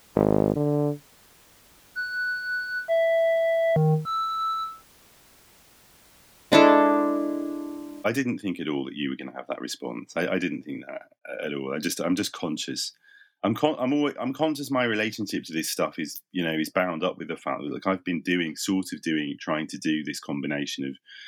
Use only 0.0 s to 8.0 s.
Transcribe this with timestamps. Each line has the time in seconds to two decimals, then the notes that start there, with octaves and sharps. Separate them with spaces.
0.16 G#1
0.56 D3
1.95 F#6
2.88 E5
3.76 D#3
4.05 E6
6.52 G#3 D4 E4 A4